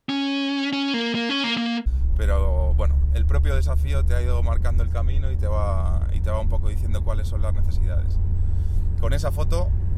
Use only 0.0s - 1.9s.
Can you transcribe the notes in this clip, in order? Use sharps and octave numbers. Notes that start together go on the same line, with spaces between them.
C#4
C#4
A#3
A#3
C#4
A#3
A#3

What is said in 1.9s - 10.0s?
pero bueno, el propio desafío te ha ido marcando el camino y te va, y te va un poco diciendo cuáles son las necesidades. Con esa foto